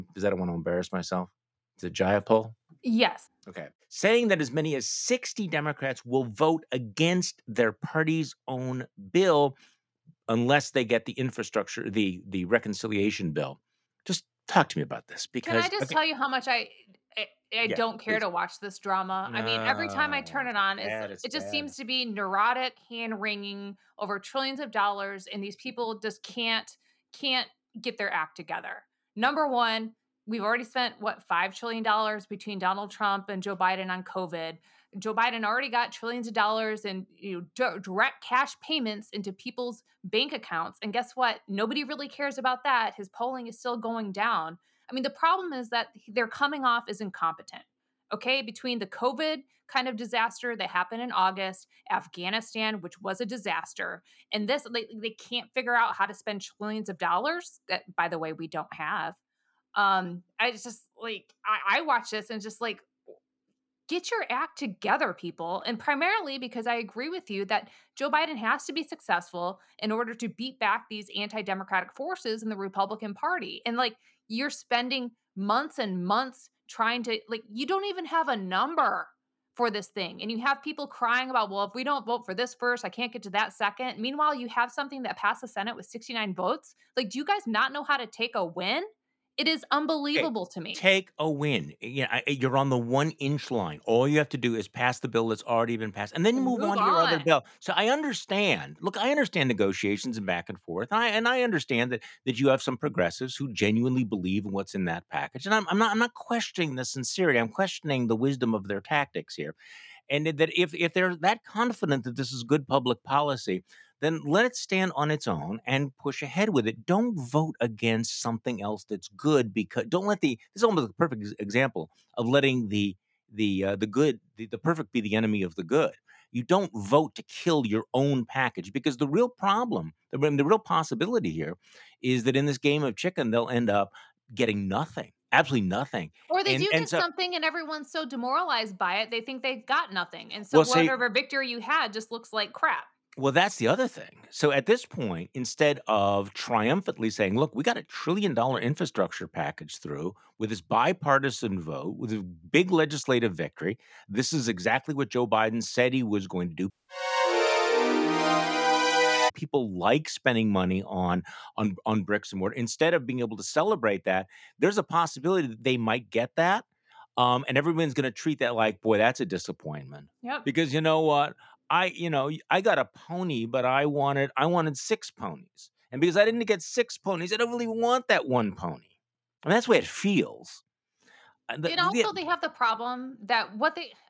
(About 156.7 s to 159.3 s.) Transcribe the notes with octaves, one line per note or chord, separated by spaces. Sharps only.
C5 C#5 F#5 A#5
F4 A4 A#4 D#5 A5 D7
B3 D#4 G4
E3 D#4 F5 G5 C6 D#6
B4 G5 B5
B4 D#5 F#5 A5 B5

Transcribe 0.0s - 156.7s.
Because I don't want to embarrass myself. Is it Jayapal? Yes. Okay. Saying that as many as 60 Democrats will vote against their party's own bill unless they get the infrastructure, the the reconciliation bill. Just talk to me about this because Can I just okay, tell you how much I I, Yeah, don't care to watch this drama? I mean, every time I turn it on, it's it just bad. seems to be neurotic hand wringing over trillions of dollars, and these people just can't can't get their act together. Number one, we've already spent what five trillion dollars between Donald Trump and Joe Biden on COVID. Joe Biden already got trillions of dollars in you know, direct cash payments into people's bank accounts, and guess what? Nobody really cares about that. His polling is still going down. I mean, the problem is that they're coming off as incompetent. Okay, between the COVID kind of disaster that happened in August, Afghanistan, which was a disaster, and this, they, they can't figure out how to spend trillions of dollars that, by the way, we don't have. Um, I just like, I, I watch this and just like, get your act together, people. And primarily because I agree with you that Joe Biden has to be successful in order to beat back these anti democratic forces in the Republican Party. And like, you're spending months and months trying to, like, you don't even have a number for this thing. And you have people crying about, well, if we don't vote for this first, I can't get to that second. Meanwhile, you have something that passed the Senate with 69 votes. Like, do you guys not know how to take a win? It is unbelievable to me. Take a win. Eh, yeah, I- eh, you're on the one inch line. All you have to do is pass the bill that's already been passed, and then you move, move on to your other bill. So I understand. Look, I understand negotiations and back and forth. And I and I understand that that you have some progressives who genuinely believe in what's in that package. And I'm, I'm not I'm not questioning the sincerity. I'm questioning the wisdom of their tactics here. And that if if they're that confident that this is good public policy, then let it stand on its own and push ahead with it. Don't vote against something else that's good because don't let the this is almost a perfect example of letting the the uh, the good the, the perfect be the enemy of the good. You don't vote to kill your own package because the real problem, the, the real possibility here, is that in this game of chicken they'll end up getting nothing, absolutely nothing. Or they And- do get so- something and everyone's so demoralized by it, they think they've got nothing. And so Well, see- whatever victory you had just looks like crap. Well, that's the other thing. So at this point, instead of triumphantly saying, look, we got a trillion dollar infrastructure package through with this bipartisan vote, with a big legislative victory, this is exactly what Joe Biden said he was going to do.